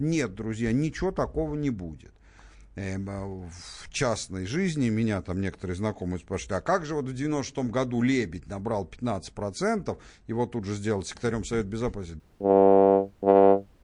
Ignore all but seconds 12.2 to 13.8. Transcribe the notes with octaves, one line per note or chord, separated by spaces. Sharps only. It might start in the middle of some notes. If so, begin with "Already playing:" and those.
G2
G2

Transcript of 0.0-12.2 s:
Нет, друзья, ничего такого не будет. Эм, а В частной жизни меня там некоторые знакомые спрашивали, а как же вот в 96-м году Лебедь набрал 15%, его тут же сделал секретарем Совета Безопасности.